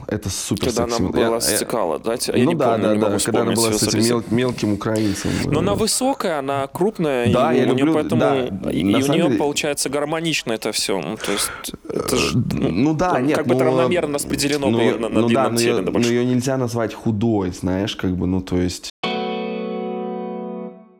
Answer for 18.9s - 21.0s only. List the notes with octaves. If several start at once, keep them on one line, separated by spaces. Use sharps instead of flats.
F#3 A3 B3 F#4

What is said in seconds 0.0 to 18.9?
Это супер Когда она секс-символ. была Я- с я- Цикала, да? Я ну не да, помню, да, не да, когда она была с мел- мелким украинцем. Но э, она высокая, она крупная, Да, и я у люблю- нее поэтому да, и у нее получается гармонично это все. Ну, то есть это ж, Ну да, там нет, как бы ну, равномерно распределено ну, на, на ну да, длинном но теле ее, на большом. нельзя назвать худой, знаешь, как бы, ну то есть...